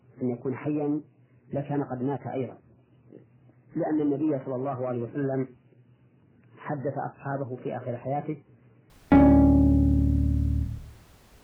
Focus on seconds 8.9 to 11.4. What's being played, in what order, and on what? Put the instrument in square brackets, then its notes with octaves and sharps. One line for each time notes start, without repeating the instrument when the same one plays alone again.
[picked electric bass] D1 E2 G3 C#4